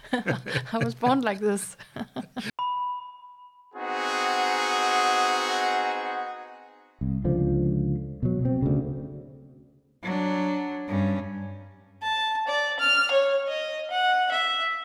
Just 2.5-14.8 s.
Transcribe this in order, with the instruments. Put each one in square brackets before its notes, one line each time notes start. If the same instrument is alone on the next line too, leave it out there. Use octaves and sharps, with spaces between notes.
[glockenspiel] B5
[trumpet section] B3 C4 D#4 F#4 G#4 F#5
[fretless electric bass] C2
C#2 D3 F3
B2 F#3
B2 C4
D2 C#3
[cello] F#3 D4
G2 C#4
[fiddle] A5
D5
F6
C#5
D#5
F#5
E5